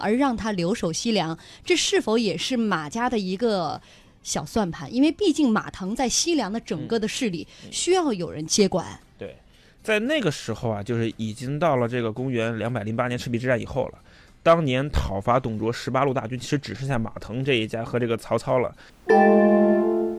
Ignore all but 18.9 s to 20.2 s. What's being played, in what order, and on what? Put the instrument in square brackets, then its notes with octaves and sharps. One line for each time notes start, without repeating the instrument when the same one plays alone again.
[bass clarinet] G#3 [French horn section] A3 F4 [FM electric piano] G4 A4 A6 [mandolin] G5 B5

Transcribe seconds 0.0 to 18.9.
而让他留守西凉，这是否也是马家的一个小算盘？因为毕竟马腾在西凉的整个的势力需要有人接管。对。在那个时候啊，就是已经到了这个公元两百零八年赤壁之战以后了。当年讨伐董卓十八路大军，其实只剩下马腾这一家和这个曹操了。